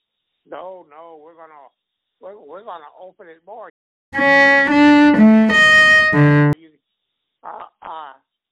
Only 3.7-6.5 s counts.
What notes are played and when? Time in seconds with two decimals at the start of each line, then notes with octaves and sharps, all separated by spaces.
4.18 C#4
4.71 D4
5.18 A3
5.54 D#5
6.14 D3